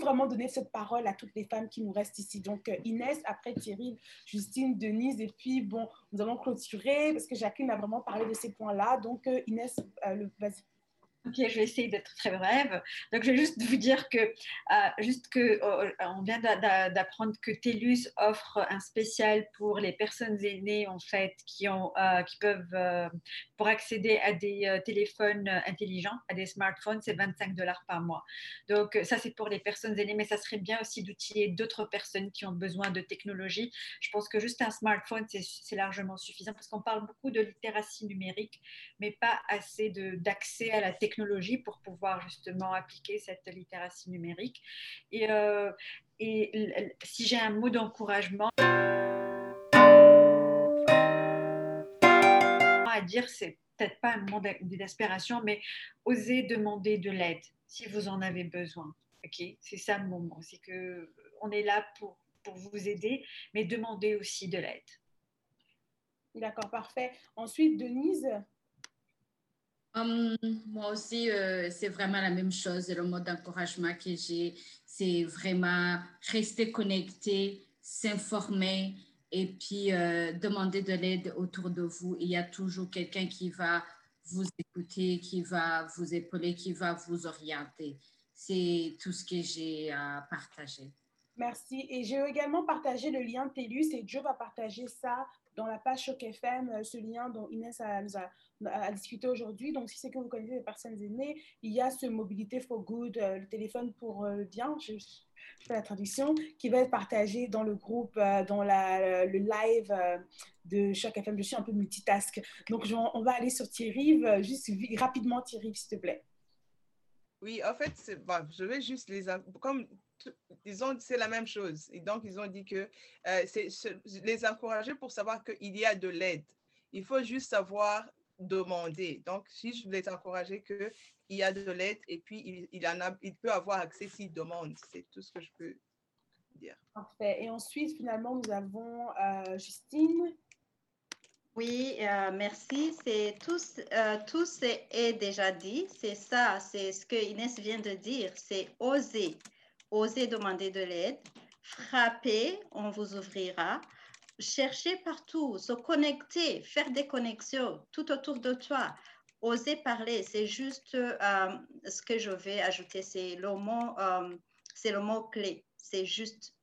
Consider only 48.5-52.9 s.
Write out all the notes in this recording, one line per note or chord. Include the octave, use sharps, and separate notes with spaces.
B2 G3 B3 F4 C5
D3 G#3 B3 D5
D#3 G3 C4 D#5
G3 B3 F4 F5
G5
F5
F5